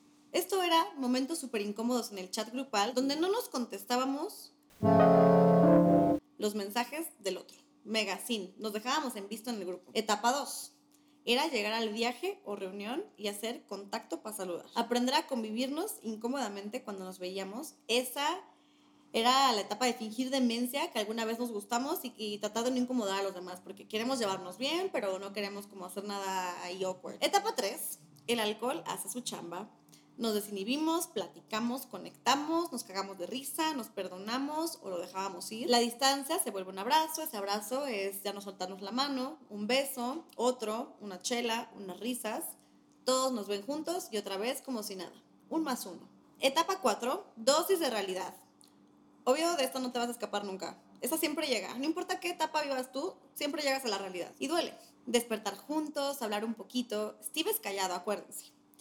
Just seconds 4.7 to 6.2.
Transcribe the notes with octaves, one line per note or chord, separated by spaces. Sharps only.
G#2 C#3 F3 A3
D#5 F#5
D4 E4 C5
D2 G2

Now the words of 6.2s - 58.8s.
los mensajes del otro. Mega sin, nos dejábamos en visto en el grupo. Etapa 2, era llegar al viaje o reunión y hacer contacto para saludar. Aprender a convivirnos incómodamente cuando nos veíamos. Esa era la etapa de fingir demencia, que alguna vez nos gustamos y, tratar de no incomodar a los demás, porque queremos llevarnos bien, pero no queremos como hacer nada ahí awkward. Etapa 3, el alcohol hace su chamba nos desinhibimos, platicamos, conectamos, nos cagamos de risa, nos perdonamos o lo dejábamos ir. La distancia se vuelve un abrazo, ese abrazo es ya no soltarnos la mano, un beso, otro, una chela, unas risas. Todos nos ven juntos y otra vez como si nada. Un más uno. Etapa 4, dosis de realidad. Obvio, de esto no te vas a escapar nunca. Esa siempre llega. No importa qué etapa vivas tú, siempre llegas a la realidad. Y duele. Despertar juntos, hablar un poquito. Steve es callado, acuérdense.